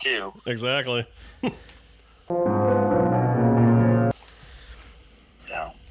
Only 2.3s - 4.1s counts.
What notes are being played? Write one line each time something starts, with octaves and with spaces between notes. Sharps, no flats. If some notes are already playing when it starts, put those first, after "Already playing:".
Already playing: F3
G#2
B3
B1
B2
A#2 C#3
A#2
F3